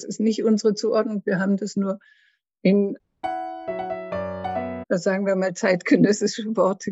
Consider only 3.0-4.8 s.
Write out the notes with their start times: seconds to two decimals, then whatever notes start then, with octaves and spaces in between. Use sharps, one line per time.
3.23 E4 F#5
3.68 F#3 E5
3.79 F#5
3.90 E5
4.12 F#2 D5
4.44 F#5
4.55 B3 E5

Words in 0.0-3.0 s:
ist nicht unsere Zuordnung. Wir haben das nur in,